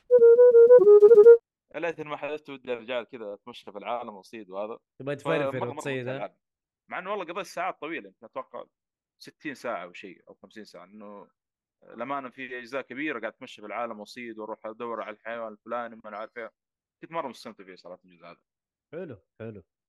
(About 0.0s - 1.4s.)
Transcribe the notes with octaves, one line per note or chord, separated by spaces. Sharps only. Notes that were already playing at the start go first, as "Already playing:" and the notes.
B4
A#4
B4
A#4
B4
F#4
G#4
G#4
A#4
G#4
A#4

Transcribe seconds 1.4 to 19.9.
يا ليتني ما حذفت ودي أرجع كذا أتمشى في العالم وأصيد وهذا. تبغى تفرفر وتصيد مع إنه والله قضيت ساعات طويلة يمكن أتوقع 60 ساعة أو شيء أو 50 ساعة. إنه لما في أجزاء كبيرة قاعد اتمشى في العالم واصيد وأروح أدور على الحيوان الفلاني ما أنا عارف إيه كنت مرة مستمتع فيه صراحة الجزء هذا. حلو حلو.